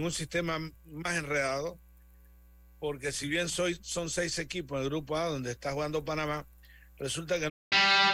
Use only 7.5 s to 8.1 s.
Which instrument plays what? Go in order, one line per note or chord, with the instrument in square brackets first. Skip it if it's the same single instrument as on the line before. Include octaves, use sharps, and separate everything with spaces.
[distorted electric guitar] G3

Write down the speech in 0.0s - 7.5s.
un sistema más enredado, porque si bien son seis equipos en el grupo A donde está jugando Panamá, resulta que